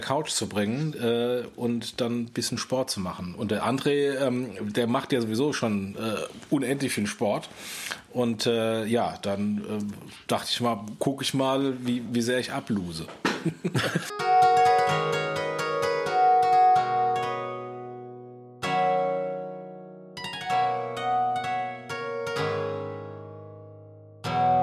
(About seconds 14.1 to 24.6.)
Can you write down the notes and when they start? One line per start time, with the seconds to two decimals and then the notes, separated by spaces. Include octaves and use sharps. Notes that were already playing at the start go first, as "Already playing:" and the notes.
Already playing: G#4
14.19 F#4 A#4
14.42 F#4 A#4
14.57 C#5
14.65 G#4 B4
14.78 B4
14.87 D#3 G#3 D#4 A#4 C#5
15.12 A#4 C#5
15.36 B4 D#5
15.59 A#4 C#5
15.82 G#4 B4
16.06 F#4 A#4
16.42 F#4
16.52 G#4
16.75 B2 G#3 B3 F#4 A#4
17.16 C#5
17.23 B4 D#5
18.62 D#3 F#3 C#4 E4 C#5 E5
20.17 B5
20.24 A#5
20.33 G#5
20.41 F#5
20.50 B2 A#3 E4 C#5 E5
20.97 D#5 F#5
21.36 F#5
21.44 C#5 E5
21.89 A#4 C#5
22.27 A#4
22.36 G#2 D#3 G#3 C#4 E4 G#4 B4
24.24 E2 B2 F#3 B3 E4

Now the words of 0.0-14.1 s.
Couch zu bringen äh, und dann ein bisschen Sport zu machen. Und der André, ähm, der macht ja sowieso schon äh, unendlich viel Sport. Und äh, ja, dann äh, dachte ich mal, gucke ich mal, wie, wie sehr ich abluse.